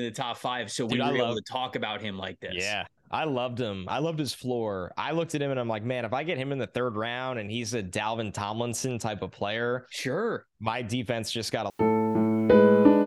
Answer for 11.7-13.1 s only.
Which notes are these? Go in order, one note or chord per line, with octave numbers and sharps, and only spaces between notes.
A2 A4
A2
G#3 B4
D4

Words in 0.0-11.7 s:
the top five, so Dude, we were able to talk about him like this. Yeah, I loved him. I loved his floor. I looked at him and I'm like, man, if I get him in the third round and he's a Dalvin Tomlinson type of player, sure, my defense just got a